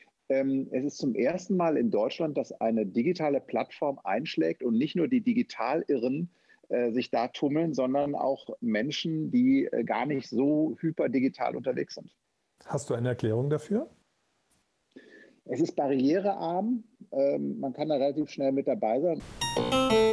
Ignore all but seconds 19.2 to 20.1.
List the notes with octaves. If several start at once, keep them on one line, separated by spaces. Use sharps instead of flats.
A#5
A#1
C4
A3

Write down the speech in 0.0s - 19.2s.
Ähm, es ist zum ersten Mal in Deutschland, dass eine digitale Plattform einschlägt und nicht nur die Digitalirren äh, sich da tummeln, sondern auch Menschen, die äh, gar nicht so hyperdigital unterwegs sind. Hast du eine Erklärung dafür? Es ist barrierearm, ähm, man kann da relativ schnell mit dabei sein.